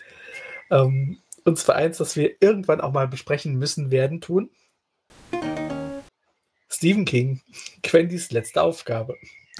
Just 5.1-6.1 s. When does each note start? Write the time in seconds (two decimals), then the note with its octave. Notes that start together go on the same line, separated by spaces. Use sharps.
5.33 F4
5.42 D#2 D#3 A#3 D#4
5.57 D#4
5.70 C#4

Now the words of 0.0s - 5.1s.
Ähm, und zwar eins, das wir irgendwann auch mal besprechen müssen werden tun.